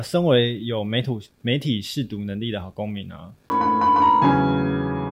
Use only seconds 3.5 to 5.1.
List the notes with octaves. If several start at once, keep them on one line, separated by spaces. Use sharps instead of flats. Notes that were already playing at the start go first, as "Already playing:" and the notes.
Already playing: G#2 E3 A#3 C#4 B5 C#6
B5
B5
B5
A#5
E2 C#3 F#3 C#4 G#5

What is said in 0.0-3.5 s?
身为有媒体媒体试读能力的好公民啊，